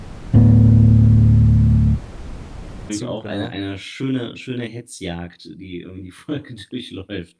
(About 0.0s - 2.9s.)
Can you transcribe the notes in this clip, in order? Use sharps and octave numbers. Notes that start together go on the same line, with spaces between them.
D1 A2 B3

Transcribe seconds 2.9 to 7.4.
Das ist auch eine, eine schöne, schöne Hetzjagd, die irgendwie die Folge durchläuft.